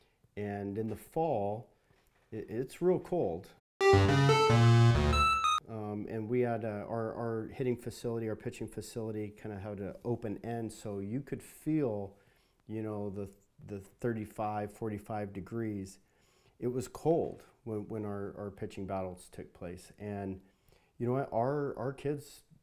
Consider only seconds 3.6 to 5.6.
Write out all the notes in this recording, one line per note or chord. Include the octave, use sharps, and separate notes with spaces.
G4
G2
C#3
A4
A#2
A#2
D2
E6
D#6